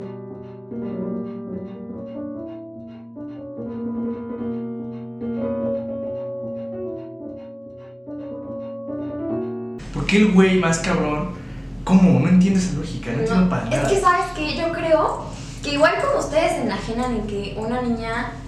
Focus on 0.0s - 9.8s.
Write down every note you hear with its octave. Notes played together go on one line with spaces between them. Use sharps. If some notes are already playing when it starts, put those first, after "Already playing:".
Already playing: B2 G3
B2
B2 A#3
G3
F#3
G3
A#2
F#3
A#2 G3
A#3
B3
A#2 C#4
D4
A#2 E4
A#2
B2 D4
C#4
A#2 A#3
B3
A#3
B3
A#2 A#3
B3
A#3
B3
B2 A#3
B2
B2 A#3
C#4
B3
A#2 C#4
C#4
C#4
B2 C#4
A#2
F#4
B2 E4
D4
A#2 C#4
B2
B2 D4
C#4
B3
C#4
A#2
B2 D4
D4
D4
E4
A#2 F#4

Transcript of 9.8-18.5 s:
por qué el güey más cabrón? ¿Cómo? No entiendo esa lógica, no, entiendo para nada. es que sabes que yo creo que igual como ustedes se enajenan en que una niña,